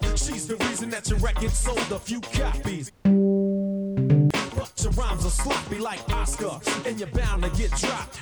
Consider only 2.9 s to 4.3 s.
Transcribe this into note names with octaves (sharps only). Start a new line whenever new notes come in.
G3
C3
D3